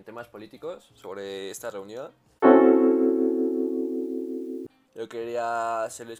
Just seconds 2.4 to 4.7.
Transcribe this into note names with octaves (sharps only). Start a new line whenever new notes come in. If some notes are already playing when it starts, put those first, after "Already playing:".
C4 C#4 E4 F#4 A4